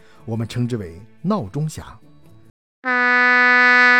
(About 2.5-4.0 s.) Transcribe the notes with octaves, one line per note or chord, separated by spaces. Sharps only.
B3